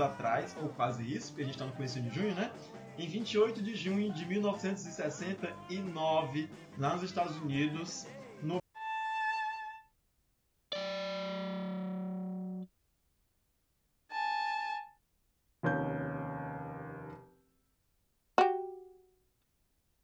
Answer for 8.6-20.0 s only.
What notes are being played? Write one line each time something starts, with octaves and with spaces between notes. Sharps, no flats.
A5
F#3 D5
G#5 A5
F1 D#2 C#4 G6
F#4 G4